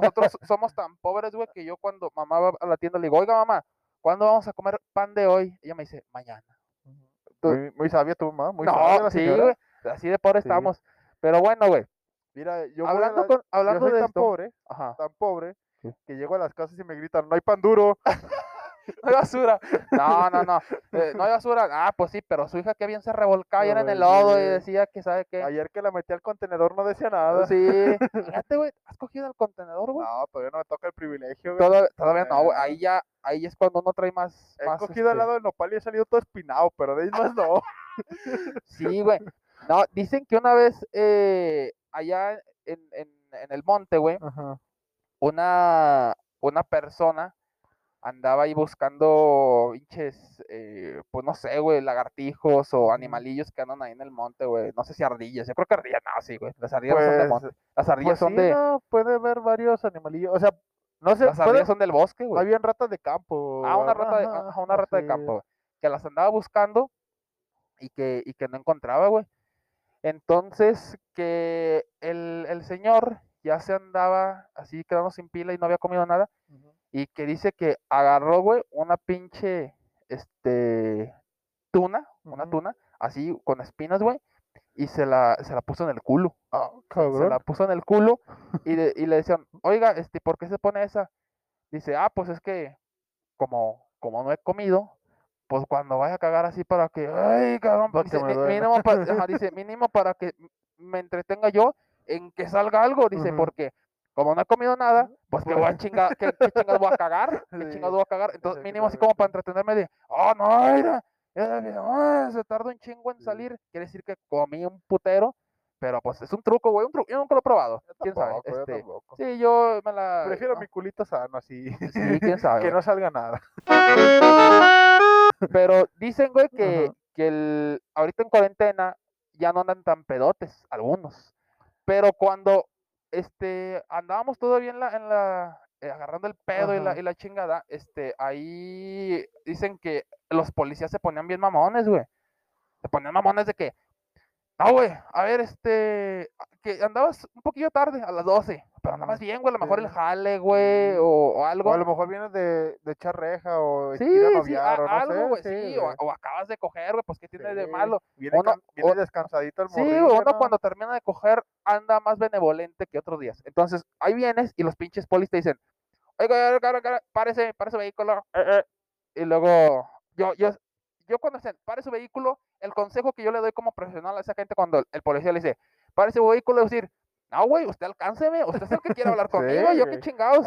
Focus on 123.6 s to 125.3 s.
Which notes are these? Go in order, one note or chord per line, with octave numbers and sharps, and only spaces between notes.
B3 D#4 F#4
B3
F#3 A3 C#4
F#3 B3 D#4
A4
G#4
F#4
G#4